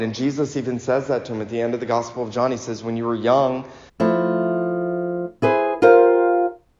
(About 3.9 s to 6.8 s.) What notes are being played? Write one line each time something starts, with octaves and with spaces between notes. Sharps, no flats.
F3 A3 E4
E4 G#4 B4 C5
F4 G4 A#4 C5 F5